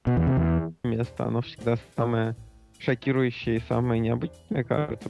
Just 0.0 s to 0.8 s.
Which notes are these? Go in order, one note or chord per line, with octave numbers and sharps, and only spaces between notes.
B2
E2
C3
E2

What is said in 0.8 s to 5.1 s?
место, оно всегда самое шокирующее и самое необычное, кажется,